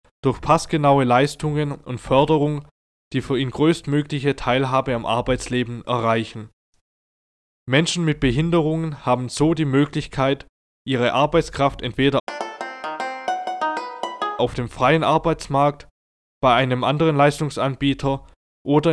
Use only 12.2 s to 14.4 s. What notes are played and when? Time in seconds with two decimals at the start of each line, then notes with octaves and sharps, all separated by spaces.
12.28 D4
12.41 A4
12.61 C4
12.84 D#3
13.00 C4
13.28 F#5
13.47 F#5
13.61 D#4
13.77 B4
14.03 B5
14.22 G#4